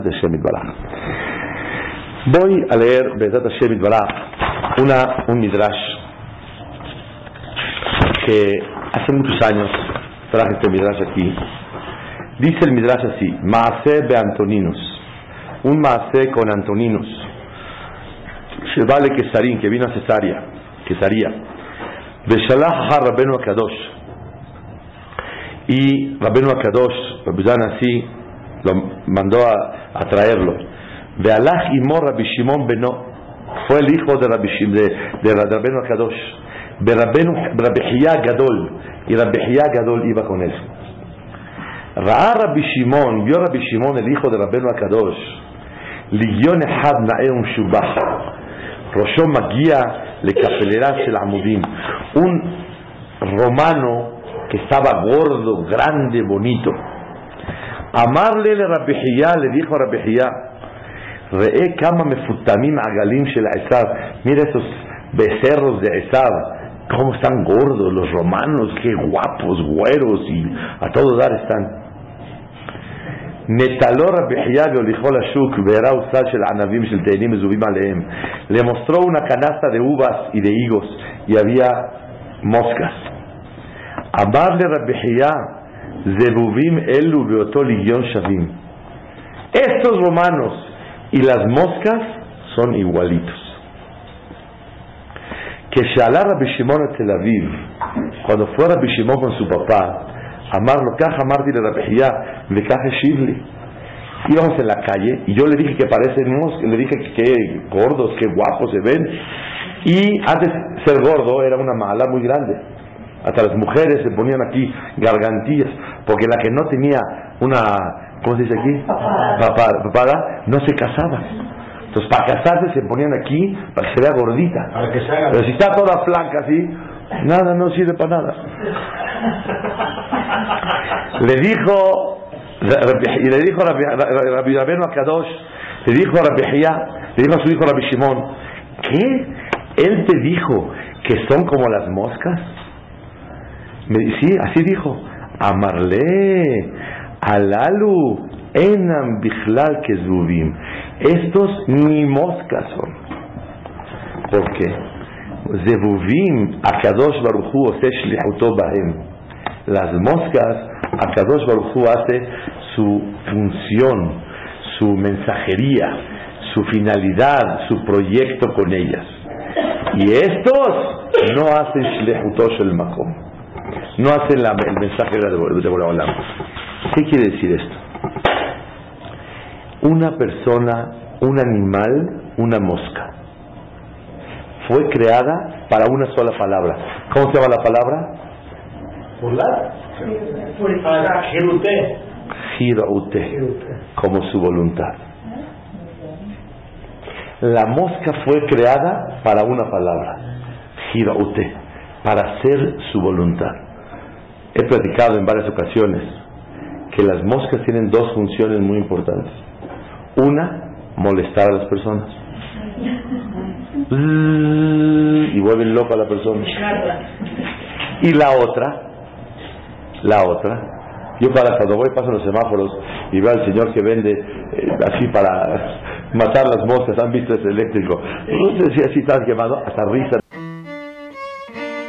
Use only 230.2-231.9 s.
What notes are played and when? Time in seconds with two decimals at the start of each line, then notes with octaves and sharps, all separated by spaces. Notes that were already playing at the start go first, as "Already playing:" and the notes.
230.31 E3
230.67 D4
231.13 C#5
231.51 A#3 D4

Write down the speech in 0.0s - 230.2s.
de Shemit. Voy a leer Bezat Shemit una, un midrash que hace muchos años traje este midrash aquí. Dice el midrash así, Maase be Antoninus, un maase con Antoninos. Shevale Kesarín, que vino a Cesaria, Cesaría. Beshalach Rabbenu Akadosh. Y Rabbenu Akadosh, Rabbidan así, lo mandó a, a traerlo. Bealach Imor Rabbi Shimon Beno. Fue el hijo de Rabbi Shimon, de, de Rabbenu Akadosh. Berabejía Gadol. Y Rabejía Gadol iba con él. Ra'a Rabbi Shimon, vio Rabbi Shimon, el hijo de Rabbenu Akadosh, ליגיון אחד נאה ומשובח, ראשו מגיע לקפלרה של עמודים, un romano que estaba gordo, grande, bonito. Amarle le Rabbi Hiyah, le dijo a Rabbi Hiyah, ראה כמה מפותמים עגלים של עשיו, mira esos becerros de Esav, cómo están gordos los romanos, qué guapos, güeros y a todo dar están. נטלו רבי חייא והוליכו לשוק והראה אוסד של ענבים של תאנים מזובים עליהם. Le mostró una canasta de uvas y de higos y había moscas. אמר לרבי חייא, זבובים אלו באותו ליגיון שווים. Estos romanos y las moscas son igualitos. Que Shalá Rabbi Shimon a Tel Aviv, cuando fue Rabbi Shimon con su papá, amarlo, caja Marti le Rabbi Hiyah, le caja Shivli. Íbamos en la calle y yo le dije que parecen moscas, le dije que qué gordos, qué guapos se ven. Y antes ser gordo era una mala muy grande. Hasta las mujeres se ponían aquí gargantillas, porque la que no tenía una, ¿cómo se dice aquí? Papada, papada, no se casaba. Entonces, para casarse se ponían aquí para que se vea gordita. Para que se haga. Pero si está toda flaca así, nada, no sirve para nada. Le dijo y le dijo Rabbi Rabenu a Kadosh, le dijo a Rabbi le dijo a su hijo Rabbi Shimon, ¿qué? Él te dijo que son como las moscas. Me, sí, así dijo, amarle, alalu, enam bichlal kezubim. Estos ni moscas son. ¿Por qué? Zebuvim, Akadosh Baruchu, Bahem. Las moscas Akadosh Baruj hace su función, su mensajería, su finalidad, su proyecto con ellas. Y estos no hacen Shlehutosh el Makom, no hacen el mensaje de, de Boraholam. ¿Qué quiere decir esto? Una persona, un animal, una mosca, fue creada para una sola palabra. ¿Cómo se llama la palabra? Girute, como su voluntad. La mosca fue creada para una palabra, Girute, para hacer su voluntad. He platicado en varias ocasiones que las moscas tienen dos funciones muy importantes. Una, molestar a las personas. Y vuelven loca a la persona. Y la otra, la otra. Yo para cuando voy paso los semáforos y veo al señor que vende eh, así para matar las moscas, han visto ese eléctrico. No sé si así estás quemado, hasta risa